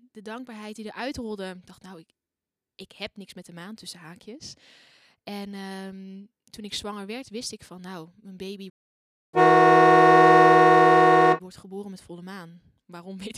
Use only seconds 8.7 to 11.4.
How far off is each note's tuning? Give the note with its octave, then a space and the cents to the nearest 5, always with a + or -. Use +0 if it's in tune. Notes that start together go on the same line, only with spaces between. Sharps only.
E3 -30 F#4 -15 A#4 +0